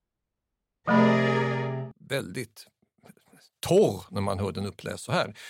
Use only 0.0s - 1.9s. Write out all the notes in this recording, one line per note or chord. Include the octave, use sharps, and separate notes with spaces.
C3 F3 A3 G#4 A#4 D5 B5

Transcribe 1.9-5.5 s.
väldigt torr när man hör den uppläst så här.